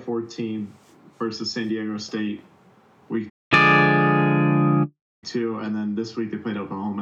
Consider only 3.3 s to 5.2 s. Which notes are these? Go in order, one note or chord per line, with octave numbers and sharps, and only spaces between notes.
D3 F3 G#3 G#4 D5